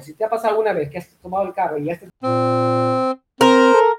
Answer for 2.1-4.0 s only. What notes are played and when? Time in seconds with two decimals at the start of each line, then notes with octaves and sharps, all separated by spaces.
2.23 A#2 C4
3.41 C4 A#4 C5
3.74 A4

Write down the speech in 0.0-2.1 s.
Si te ha pasado alguna vez que has tomado el carro y ya estás en